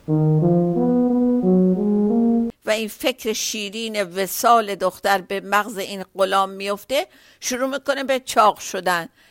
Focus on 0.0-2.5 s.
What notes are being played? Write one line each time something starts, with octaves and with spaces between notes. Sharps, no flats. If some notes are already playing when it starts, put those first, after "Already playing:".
D#3
F3
B3
B3
F#3
G#3
A#3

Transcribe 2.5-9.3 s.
و این فکر شیرین وسال دختر به مغز این غلام میفته شروع می‌کنه به چاق شدن.